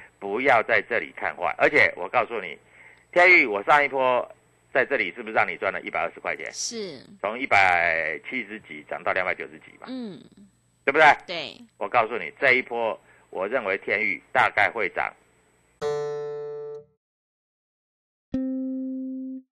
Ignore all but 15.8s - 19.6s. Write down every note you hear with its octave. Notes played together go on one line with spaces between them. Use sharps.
D3
C4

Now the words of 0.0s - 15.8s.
不要在这里看坏。而且我告诉你，天域，我上一波在这里是不是让你赚了一百二十块钱？是，从一百七十几涨到两百九十几嘛，嗯对不对？对，我告诉你，这一波我认为天域大概会涨